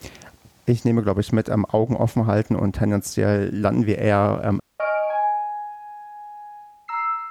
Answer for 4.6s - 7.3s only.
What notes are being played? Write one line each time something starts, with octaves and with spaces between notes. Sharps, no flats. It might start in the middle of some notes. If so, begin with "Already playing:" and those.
D#5 G#5 C#6 F6 D7
G#5
A#5 E6 C7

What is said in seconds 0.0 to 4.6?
Ich nehme, glaube ich, mit ähm, Augen offen halten und tendenziell landen wir eher ähm,